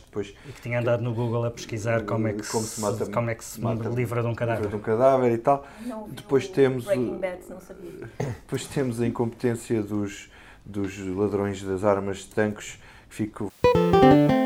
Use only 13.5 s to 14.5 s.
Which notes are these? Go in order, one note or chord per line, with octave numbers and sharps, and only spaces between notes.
B4
F3 A4
G4
D3 C4
D4
A3 C4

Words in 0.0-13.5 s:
Depois, e que tinha andado no Google a pesquisar como é que como se, mata, como é que se mata, livra de um cadáver. De um cadáver e tal. Não depois temos, Bad, não sabia. Depois temos a incompetência dos, dos ladrões das armas de tanques que